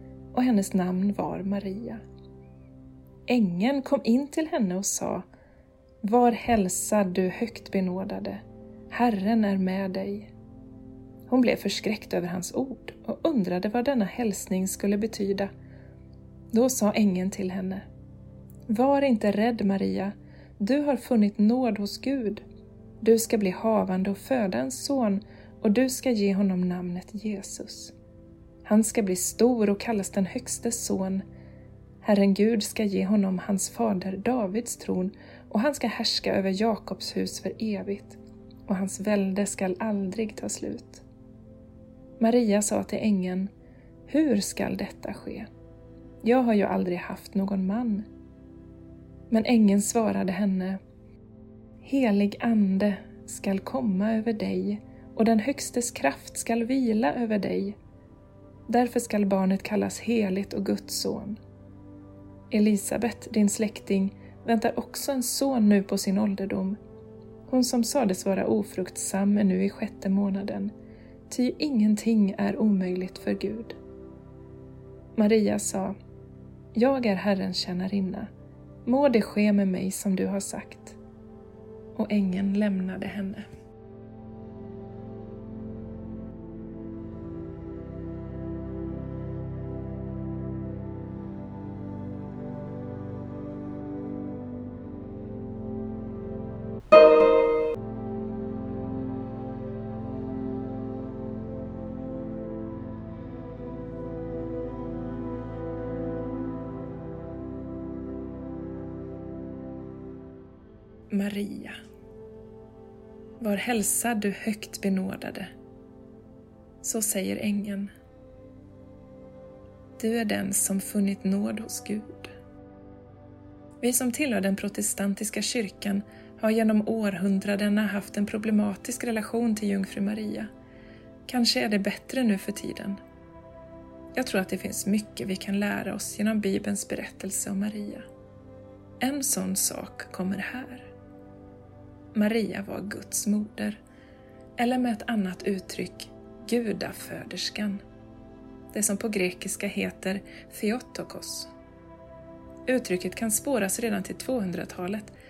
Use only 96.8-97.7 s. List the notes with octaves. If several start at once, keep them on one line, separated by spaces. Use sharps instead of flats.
D#4 A#4 C5 D#5
C5